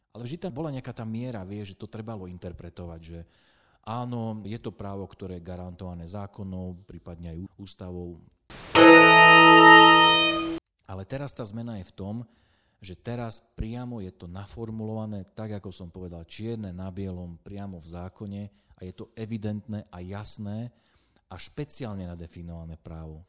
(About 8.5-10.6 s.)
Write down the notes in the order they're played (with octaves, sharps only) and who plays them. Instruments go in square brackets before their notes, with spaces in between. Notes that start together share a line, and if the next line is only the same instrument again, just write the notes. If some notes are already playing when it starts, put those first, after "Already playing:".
[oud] E3 [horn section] A4 A#5 [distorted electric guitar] D#5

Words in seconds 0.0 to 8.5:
Ale vždy tam bola nejaká tá miera, vie, že to trebalo interpretovať, že áno, je to právo, ktoré je garantované zákonom, prípadne aj ústavou,